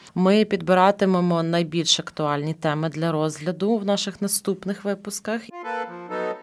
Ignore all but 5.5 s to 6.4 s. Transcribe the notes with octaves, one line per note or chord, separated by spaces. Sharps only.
F4
A#3 A4 B4
F3
F#3 B3 D#4 A4